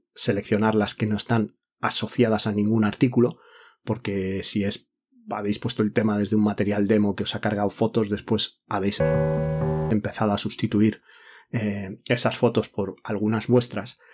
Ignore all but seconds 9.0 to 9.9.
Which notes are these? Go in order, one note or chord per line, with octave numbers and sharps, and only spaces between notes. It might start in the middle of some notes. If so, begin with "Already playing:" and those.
Already playing: D#2 B4 C#5
D#2
D#2
D#2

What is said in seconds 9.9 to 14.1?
empezado a sustituir eh, esas fotos por algunas vuestras